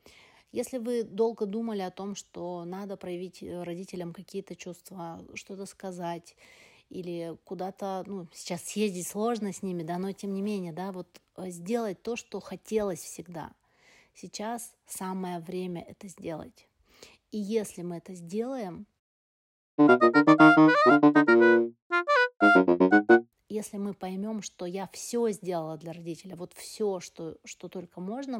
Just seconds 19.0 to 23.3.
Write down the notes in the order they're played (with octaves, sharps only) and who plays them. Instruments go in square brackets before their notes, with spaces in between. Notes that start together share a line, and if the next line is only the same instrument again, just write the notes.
[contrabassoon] D3
[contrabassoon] B2 [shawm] F5
[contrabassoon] A#2 [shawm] D#5
[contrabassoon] D3 [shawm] A#4
[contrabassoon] D#3 [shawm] D5
[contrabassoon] D#3 [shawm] F5
[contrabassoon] D#3
[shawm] B4
D5
D#5
[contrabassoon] B2
[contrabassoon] D3 [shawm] F5
[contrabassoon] D3
[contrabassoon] D3 [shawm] D#4
[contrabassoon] A#2 [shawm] A#4
[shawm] B4
F4
D5
B4
[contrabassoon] G#2 [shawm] F5
[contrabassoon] F#2
F2
F#2
[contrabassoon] G#2 [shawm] F#5
[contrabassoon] A#2 [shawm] F#5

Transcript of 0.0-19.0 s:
Если вы долго думали о том, что надо проявить родителям какие-то чувства, что-то сказать, или куда-то, ну, сейчас съездить сложно с ними, да, но тем не менее, да, вот э, сделать то, что хотелось всегда. Сейчас самое время это сделать. И если мы это сделаем,